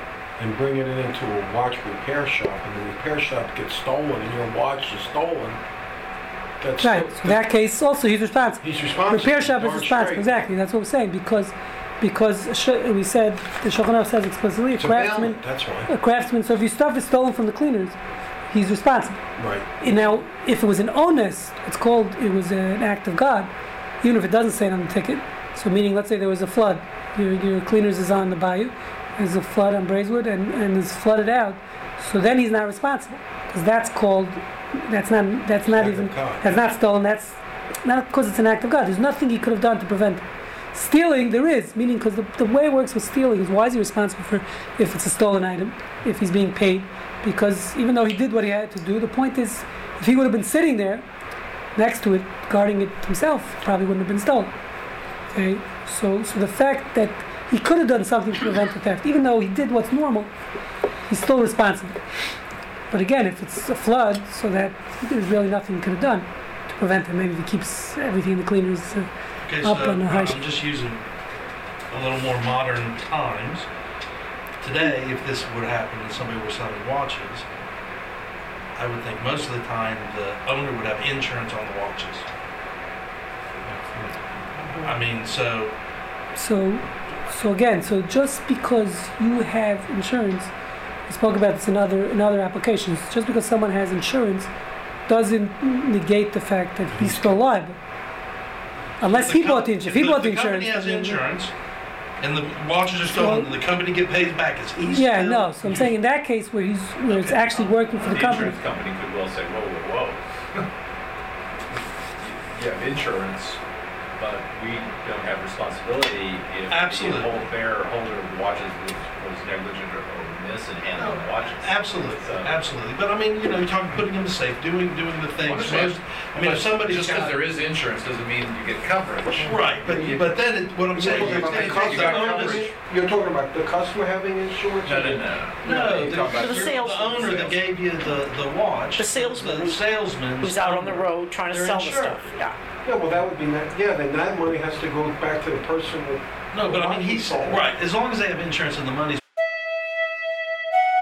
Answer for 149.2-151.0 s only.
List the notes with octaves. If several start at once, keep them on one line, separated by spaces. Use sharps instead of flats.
E5
F#5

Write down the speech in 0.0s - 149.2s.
and bringing it into a watch repair shop, and the repair shop gets stolen, and your watch is stolen. That's right. still- So in that case, also he's responsible. He's responsible. Repair shop is responsible. straight. Exactly. That's what we're saying because because we said the Shulchan says explicitly a It's a craftsman. that's why. A craftsman. So if your stuff is stolen from the cleaners, he's responsible. Right. Now, if it was an onus, it's called, it was an act of God, even if it doesn't say it on the ticket. So, meaning, let's say there was a flood, your, your cleaners is on the bayou, there's a flood on Braeswood, and, and it's flooded out, so then he's not responsible. Because that's called, that's not, that's not Act even, that's not stolen, that's not because it's an act of God. There's nothing he could have done to prevent it. Stealing, there is, meaning because the, the way it works with stealing is why is he responsible for if it's a stolen item, if he's being paid? Because even though he did what he had to do, the point is, if he would have been sitting there next to it, guarding it himself, probably wouldn't have been stolen. Okay, so so the fact that he could have done something to prevent the theft, even though he did what's normal, he's still responsible. But again, if it's a flood, so that there's really nothing he could have done to prevent it. Maybe he keeps everything in the cleaners. Uh, Okay, so Up uh, on the high I'm just using a little more modern times. Today, if this would happen and somebody were selling watches, I would think most of the time the owner would have insurance on the watches. I uh-huh. mean, so So, so again, so just because you have insurance, we spoke about this in other in other applications. Just because someone has insurance doesn't negate the fact that he's still liable. Unless the he com- bought the insurance. If he bought the insurance, company has then- insurance, and the watches are stolen, and the company get paid back. It's easy. Yeah, still- no. So I'm saying in that case where he's where it's actually working for the The company. insurance company could well say, whoa, whoa, whoa. You have insurance, but we don't have responsibility if Absolutely. the whole bearer holder of the watches was, was negligent or or remiss in handling the watches. Absolutely, So- absolutely. But I mean, you know, you're talking putting in the safe, doing doing the things. Understand. Most, I mean, if somebody's Just because got there is insurance doesn't mean you get coverage. right, but but then it, what I'm You're saying talking is, about the if- if you got customer, coverage. you're talking about the customer having insurance? No, no, no. No, you're the, talking about The the salesman. owner that gave you the, the watch. The salesman The salesman. Who's out on the road trying to They're sell the insured. stuff? Yeah. Yeah, well, that would be, that- yeah, then that money has to go back to the person that, No, but I mean, he's, right, as long as they have insurance and the money's